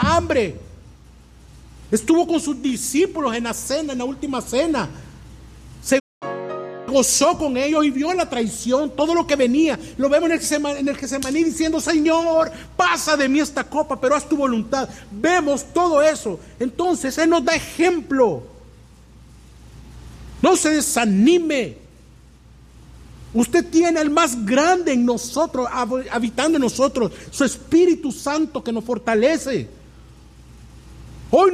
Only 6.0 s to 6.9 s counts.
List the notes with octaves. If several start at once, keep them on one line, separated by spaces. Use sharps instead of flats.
C#3 F#3 A#3 C#4 C#5 C#6
D#5 D#6